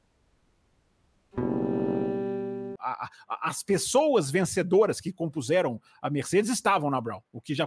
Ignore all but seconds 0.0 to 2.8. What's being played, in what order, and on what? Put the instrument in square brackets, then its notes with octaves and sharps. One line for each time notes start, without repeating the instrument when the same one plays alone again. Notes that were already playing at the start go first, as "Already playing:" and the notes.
[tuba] F#1 [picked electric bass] B2 [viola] G3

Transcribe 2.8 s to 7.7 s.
A, a, as pessoas vencedoras que compuseram a Mercedes estavam na Brown, o que já